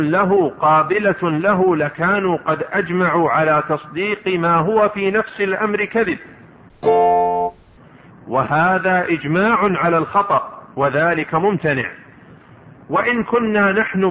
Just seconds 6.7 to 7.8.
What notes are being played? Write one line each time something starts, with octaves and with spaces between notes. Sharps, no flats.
F2 F4 A4 F5